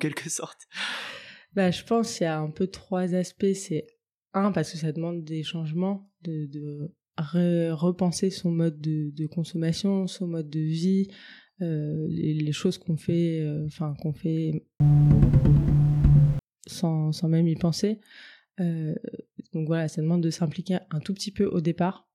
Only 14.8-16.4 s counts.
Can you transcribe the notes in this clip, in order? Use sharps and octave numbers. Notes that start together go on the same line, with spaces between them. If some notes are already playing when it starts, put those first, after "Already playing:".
Already playing: D3
A2
B2
C3
D3
E3
D3
D3
C3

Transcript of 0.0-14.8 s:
quelque sorte? Bah, je pense qu'il y a un peu trois aspects. C'est un parce que ça demande des changements, de, de repenser son mode de, de, consommation, son mode de vie, euh, les, les, choses qu'on fait, enfin qu'on fait